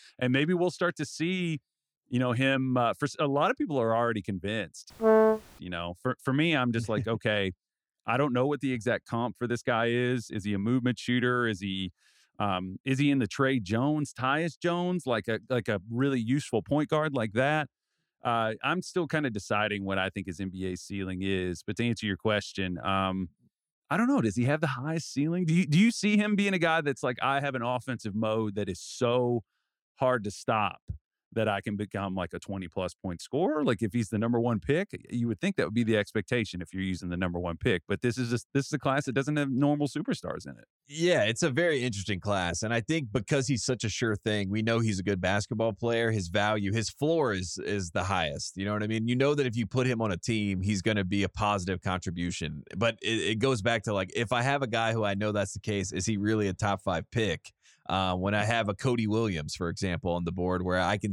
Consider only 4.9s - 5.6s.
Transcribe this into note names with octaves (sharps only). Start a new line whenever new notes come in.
A3